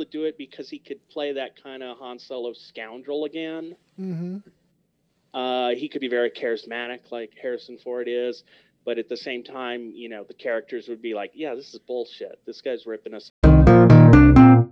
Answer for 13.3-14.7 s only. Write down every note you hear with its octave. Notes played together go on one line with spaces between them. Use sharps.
C2 D#3
A#2 F3
A#2 D#3
C2 D4
A#2 C4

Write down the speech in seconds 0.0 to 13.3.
to do it because he could play that kind of Han Solo scoundrel again. Mm-hmm. Uh, he could be very charismatic, like Harrison Ford is, but at the same time, you know, the characters would be like, "Yeah, this is bullshit. This guy's ripping us